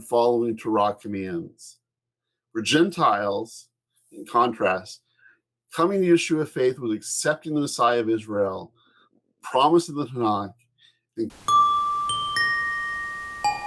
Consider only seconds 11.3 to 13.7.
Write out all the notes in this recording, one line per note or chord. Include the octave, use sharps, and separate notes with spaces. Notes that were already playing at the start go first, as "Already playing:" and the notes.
D6
G7
A#6
G#5